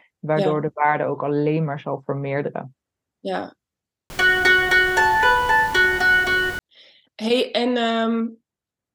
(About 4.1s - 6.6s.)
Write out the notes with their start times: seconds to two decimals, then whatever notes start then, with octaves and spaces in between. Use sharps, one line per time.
4.19 F#4
4.45 F#4
4.71 F#4
4.97 A5
5.23 B4
5.49 A5
5.75 F#4
6.00 F#4
6.27 F#4